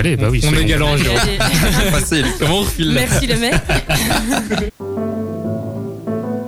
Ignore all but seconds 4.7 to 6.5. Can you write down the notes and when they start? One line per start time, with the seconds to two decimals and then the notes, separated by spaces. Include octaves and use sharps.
4.80 G2 G3
4.97 G1 A3
5.12 G1 A3
5.28 E3
5.45 A2
5.60 A1
5.75 A1 G3
5.92 E3
6.07 A2 A3
6.23 B3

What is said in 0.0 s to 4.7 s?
Allez, bah oui, on soyons- est galant. Facile. Comment on refile là Merci le mec.